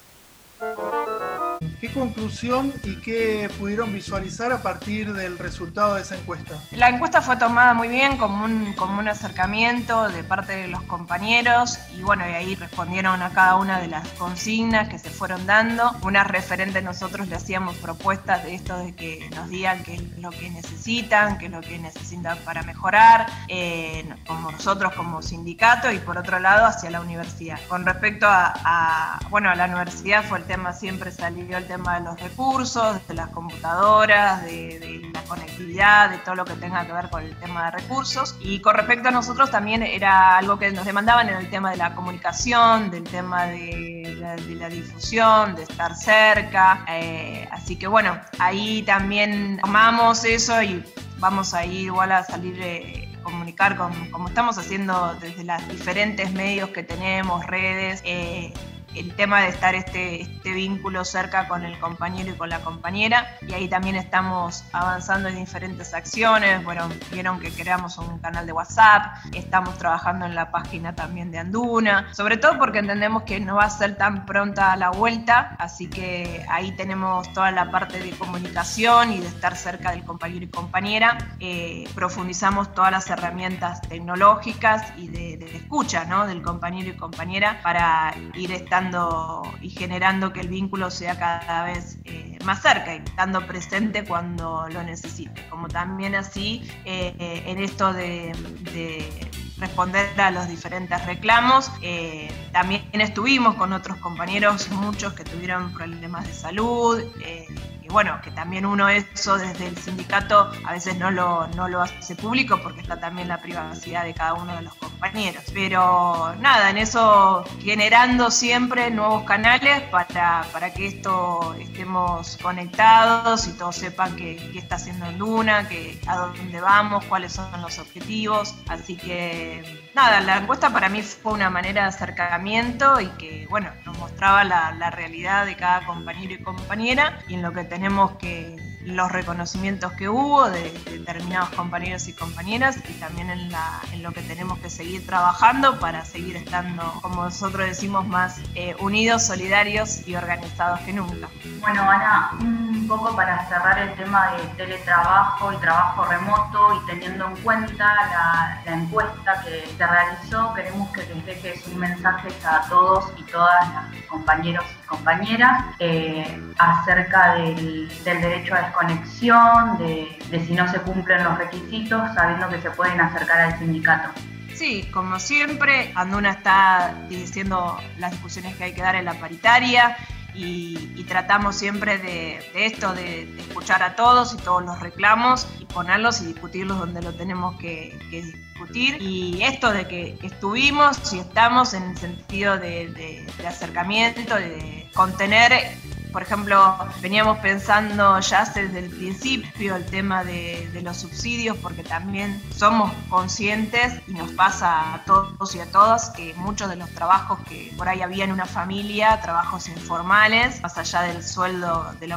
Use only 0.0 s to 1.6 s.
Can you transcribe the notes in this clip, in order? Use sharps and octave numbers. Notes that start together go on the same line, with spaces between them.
A3 F5
A2 F3 F#3 G#3
A#3 D4
C#2 A3 C#4 E6
E2 B2 F3 F#4 C#5 E6
D#4 F4 B4 D#6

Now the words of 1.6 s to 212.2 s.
¿Qué conclusión y qué pudieron visualizar a partir del resultado de esa encuesta? La encuesta fue tomada muy bien como un, como un acercamiento de parte de los compañeros y bueno, y ahí respondieron a cada una de las consignas que se fueron dando. Unas referentes nosotros le hacíamos propuestas de esto de que nos digan qué es lo que necesitan, qué es lo que necesitan para mejorar, eh, como nosotros como sindicato y por otro lado hacia la universidad. Con respecto a, bueno, a la universidad fue el tema, siempre salió el tema de los recursos, de las computadoras, de, de la conectividad, de todo lo que tenga que ver con el tema de recursos. Y con respecto a nosotros también era algo que nos demandaban en el tema de la comunicación, del tema de de la difusión de estar cerca. Eh, así que bueno, ahí también tomamos eso y vamos a ir igual a salir eh, comunicar con, como estamos haciendo desde los diferentes medios que tenemos, redes. Eh, el tema de estar este, este vínculo cerca con el compañero y con la compañera. Y ahí también estamos avanzando en diferentes acciones. Bueno, vieron que creamos un canal de WhatsApp, estamos trabajando en la página también de Anduna, sobre todo porque entendemos que no va a ser tan pronta la vuelta, así que ahí tenemos toda la parte de comunicación y de estar cerca del compañero y compañera. Eh, profundizamos todas las herramientas tecnológicas y de, de escucha ¿no? del compañero y compañera para ir estando y generando que el vínculo sea cada vez eh, más cerca y estando presente cuando lo necesite. Como también así eh, en esto de, responder a los diferentes reclamos, eh, también estuvimos con otros compañeros, muchos que tuvieron problemas de salud bueno, que también uno eso desde el sindicato a veces no lo, no lo hace público porque está también la privacidad de cada uno de los compañeros. Pero nada, en eso generando siempre nuevos canales para, para que esto estemos conectados y todos sepan qué, está haciendo Luna, que, a dónde vamos, cuáles son los objetivos. Así que nada, la encuesta para mí fue una manera de acercamiento y que, bueno, nos mostraba la realidad de cada compañero y compañera y en lo que tenemos que los reconocimientos que hubo de, determinados compañeros y compañeras y también en, la, en, lo que tenemos que seguir trabajando para seguir estando, como nosotros decimos, más eh, unidos, solidarios y organizados que nunca. Bueno, Ana, poco para cerrar el tema de teletrabajo y trabajo remoto y teniendo en cuenta la, encuesta que se realizó, queremos que les dejes un mensaje a todos y todas las compañeros y compañeras eh, acerca del, derecho a conexión, de, de si no se cumplen los requisitos, sabiendo que se pueden acercar al sindicato. Sí, como siempre, Anduna está diciendo las discusiones que hay que dar en la paritaria y, tratamos siempre de, esto, de, escuchar a todos y todos los reclamos y ponerlos y discutirlos donde lo tenemos que, discutir. Y esto de que estuvimos y estamos en el sentido de, de acercamiento, de contener por ejemplo, veníamos pensando ya desde el principio el tema de, los subsidios, porque también somos conscientes y nos pasa a todos y a todas que muchos de los trabajos que por ahí había en una familia, trabajos informales, más allá del sueldo de la